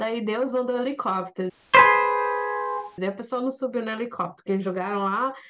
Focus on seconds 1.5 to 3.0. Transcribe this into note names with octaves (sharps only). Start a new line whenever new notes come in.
G#4 B4 C5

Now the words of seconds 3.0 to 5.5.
Daí a pessoa não subiu no helicóptero, porque eles jogaram lá